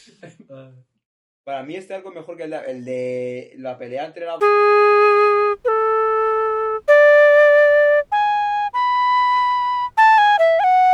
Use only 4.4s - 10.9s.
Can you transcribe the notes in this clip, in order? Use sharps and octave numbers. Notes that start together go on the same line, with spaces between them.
G#4
B4
A4
D5
G#5
B5
A5
G#5
E5
G#5
F#5